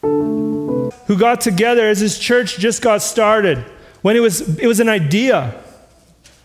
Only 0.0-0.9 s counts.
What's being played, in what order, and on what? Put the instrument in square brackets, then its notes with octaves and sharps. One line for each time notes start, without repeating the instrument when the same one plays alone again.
[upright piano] D3 A4
A3
D3
A3
C3 B4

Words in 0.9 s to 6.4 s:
who got together as this church just got started, when it was, it was an idea.